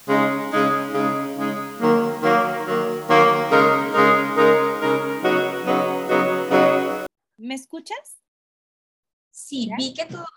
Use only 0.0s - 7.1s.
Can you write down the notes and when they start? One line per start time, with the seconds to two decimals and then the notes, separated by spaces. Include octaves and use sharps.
0.09 C#3 G#3 D#4
0.52 C#3 G#3 D#4
0.94 C#3 G#3 D#4
1.37 C#3 G#3 D#4
1.80 D#3 F#3 A#3
2.23 D#3 F#3 A#3
2.66 D#3 F#3 A#3
3.08 D#3 F#3 A#3
3.51 C#3 G#3 D#4 A#4
3.94 C#3 G#3 D#4 A#4
4.36 C#3 G#3 D#4 A#4
4.79 C#3 G#3 D#4 A#4
5.22 C#3 F#3 B3 D#4 F#4
5.65 C#3 F#3 B3 D#4 F#4
6.08 C#3 F#3 B3 D#4 F#4
6.51 C#3 F#3 B3 D#4 F#4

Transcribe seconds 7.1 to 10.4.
¿Me escuchas? Sí, vi que tu,